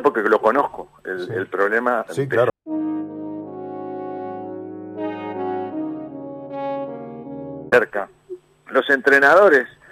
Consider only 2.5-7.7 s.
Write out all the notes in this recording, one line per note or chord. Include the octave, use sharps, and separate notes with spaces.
G#2 D#3 F#3 A#3 D#4
A#3 D#4
C#4 F#4
G#2 F#3
D#4 G#4
C#4 F#4
D#2 C#3 F#3 A#3 D#4
C#4
C#4
A#3
D#2 C#3 F#3 C#4